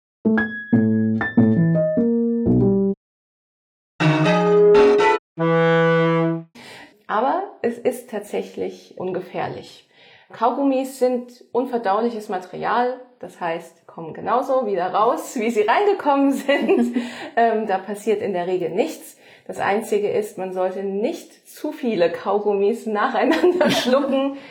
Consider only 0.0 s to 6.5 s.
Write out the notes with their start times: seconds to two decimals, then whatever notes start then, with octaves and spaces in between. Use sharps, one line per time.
0.25 A3
0.38 G#6
0.73 A2
1.21 A6
1.37 A2
1.56 E3
1.75 D#5
1.97 A#3
2.46 B1
2.60 G3
4.00 D3 D#3 F#4
4.25 F3 G#4 D#5
4.75 A#3 C#4 F#4
4.98 F4 A4 B4
5.40 E3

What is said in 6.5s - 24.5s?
Aber es ist tatsächlich ungefährlich. Kaugummis sind unverdauliches Material, das heißt, kommen genauso wieder raus, wie sie reingekommen sind. ähm, da passiert in der Regel nichts. Das Einzige ist, man sollte nicht zu viele Kaugummis nacheinander schlucken,